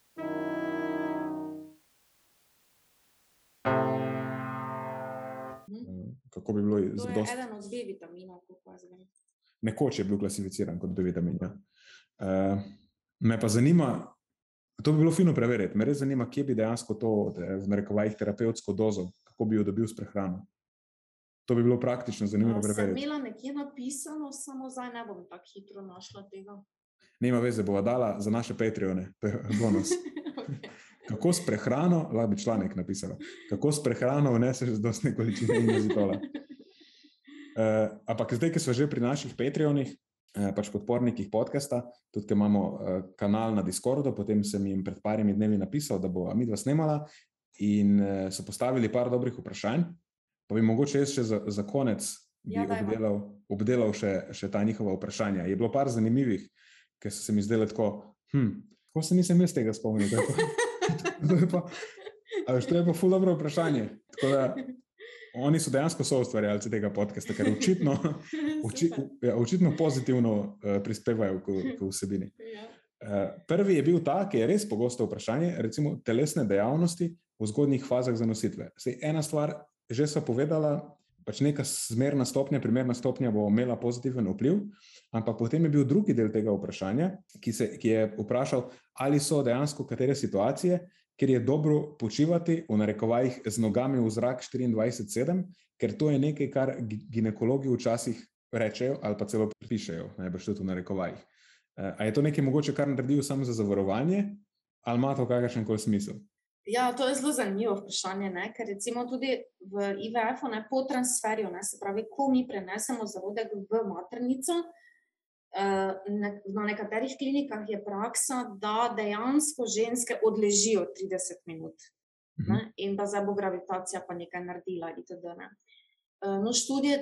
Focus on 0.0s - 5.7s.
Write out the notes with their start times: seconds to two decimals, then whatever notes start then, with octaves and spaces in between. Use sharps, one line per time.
0.19 F#2 D#3 D#4 E4
3.65 A2 C3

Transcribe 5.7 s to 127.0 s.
mhm. -huh. Kako bi bilo z dosti? To je eden od B vitaminov, kako je zdaj. Nekoč je bil klasificiran kot B vitamin. Ja. Uh, me pa zanima, to bi bilo fino preveriti. Me res zanima, kje bi dejansko to, v narekovajih, terapevtsko dozo, kako bi jo dobil s prehrano. To bi bilo praktično zanimivo preveriti. Sem imela nekje napisano, samo zdaj ne bom tako hitro našla tega. Nema veze, bo dala za naše Patreone, to je bonus. okay. Kako s prehrano, lahko bi članek napisala, kako s prehrano vneseš dostne količine inozitola. Uh, ampak zdaj, ki smo že pri naših Patreonih, uh, pač podpornikih podcasta, tudi ki imamo uh, kanal na Discordu, potem sem jim pred parimi dnevi napisal, da bo Amidva snemala in uh, so postavili par dobrih vprašanj. Pa bi mogoče jaz še za, za konec ja, obdelal, obdelal še, še ta njihova vprašanja. Je bilo par zanimivih, ki so se mi zdeli tako, hm, kako se nisem jaz tega spomnil. Ali to je pa ful dobro vprašanje. Da, oni so dejansko so ustvarjalci tega podcasta, ker očitno, oči, ja, očitno pozitivno uh, prispevajo k, k vsebini. Ja. Uh, prvi je bil ta, ki je res pogosto vprašanje, recimo telesne dejavnosti v zgodnjih fazah zanositve. Sej ena stvar že so povedala, pač neka zmerna stopnja, primerna stopnja bo imela pozitiven vpliv. Ampak potem je bil drugi del tega vprašanja, ki, se, ki je vprašal, ali so dejansko katere situacije, kjer je dobro počivati v narekovajih z nogami v zrak 24-7, ker to je nekaj, kar ginekologi včasih rečejo ali pa celo pišejo, najbrž tudi v narekovajih. Eh, a je to nekaj mogoče, kar naredijo samo za zavarovanje, ali ima to kakršen koli smisel? Ja, to je zelo zanimivo vprašanje, ne? ker recimo tudi v IVF-u, po transferju, ne? se pravi, ko mi prenesemo zarodek v maternico, Na nekaterih klinikah je praksa, da dejansko ženske odležijo 30 minut ne, Mhm. in da zdaj bo gravitacija pa nekaj naredila. itd., ne. No, študije